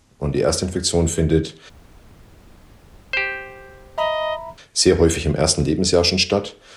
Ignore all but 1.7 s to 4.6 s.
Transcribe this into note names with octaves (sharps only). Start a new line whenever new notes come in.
G4 C5
D#5 E5 A#5 B5